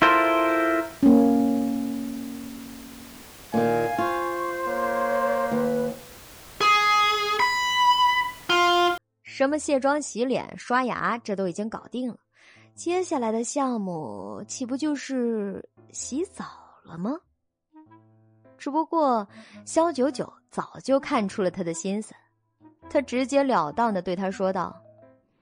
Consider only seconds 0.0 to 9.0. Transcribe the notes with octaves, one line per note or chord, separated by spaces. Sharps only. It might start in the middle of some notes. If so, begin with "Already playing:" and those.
E4 F4 A4 A#4 C5
A#3 C#4
A#2 D#3 F5 G#5
F4 C5 C#6
A#3 C#5
D#2 B4
G#4
B5
F4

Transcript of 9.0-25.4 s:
什么卸妆、洗脸、刷牙，这都已经搞定了。接下来的项目岂不就是洗澡了吗？只不过肖九九早就看出了他的心思。他直截了当的对他说道